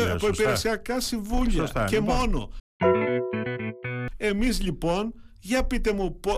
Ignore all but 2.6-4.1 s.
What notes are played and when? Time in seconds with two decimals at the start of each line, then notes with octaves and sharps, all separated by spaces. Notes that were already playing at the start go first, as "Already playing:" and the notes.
2.81 F#2 F#3 F#4 B4 E5 B5
2.94 A2 A3
3.01 D4
3.07 B2 B3
3.33 A2 A3
3.46 B2 B3
3.59 A2 A3
3.84 B2 B3